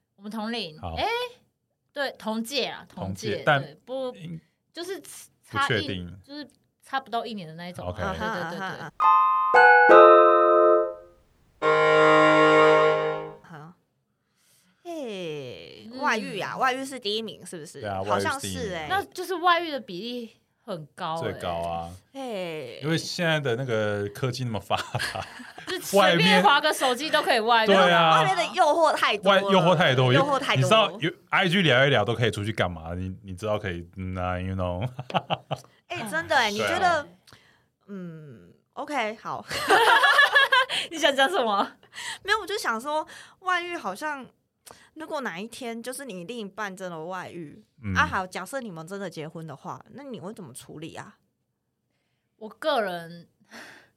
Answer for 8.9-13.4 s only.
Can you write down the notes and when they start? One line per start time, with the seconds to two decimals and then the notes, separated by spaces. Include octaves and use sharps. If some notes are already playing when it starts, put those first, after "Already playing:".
9.00 A5 C6 D#6
9.54 B4 F#5 G#5 A5 F#6
9.89 F4 A4 C5 D#5 D#6 E6
11.63 G#2 D#3